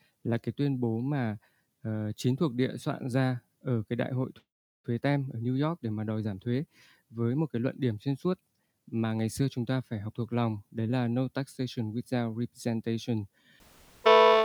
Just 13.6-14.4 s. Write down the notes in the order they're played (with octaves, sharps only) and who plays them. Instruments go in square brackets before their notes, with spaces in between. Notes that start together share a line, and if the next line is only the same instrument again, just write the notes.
[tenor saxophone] A3 [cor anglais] B4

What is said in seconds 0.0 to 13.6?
là cái tuyên bố mà uh, chính thuộc địa soạn ra ở cái đại hội thuế tem ở New York để mà đòi giảm thuế với một cái luận điểm xuyên suốt mà ngày xưa chúng ta phải học thuộc lòng đấy là no taxation without representation